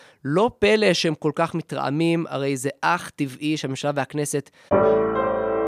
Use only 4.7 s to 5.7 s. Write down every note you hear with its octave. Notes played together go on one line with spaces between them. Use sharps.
A1 A2 G3 D5
C5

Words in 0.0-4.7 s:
לא פלא שהם כל כך מתרעמים, הרי זה אך טבעי שהממשלה והכנסת